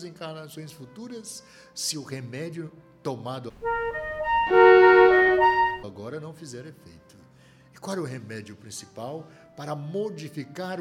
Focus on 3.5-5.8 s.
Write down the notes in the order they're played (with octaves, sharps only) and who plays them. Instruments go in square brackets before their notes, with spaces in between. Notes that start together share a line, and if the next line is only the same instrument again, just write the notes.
[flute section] A#4
D#5
A#5
[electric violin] F#4 [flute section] A#4
[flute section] A#4
D#5
A#5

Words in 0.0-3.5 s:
encarnações futuras se o remédio tomado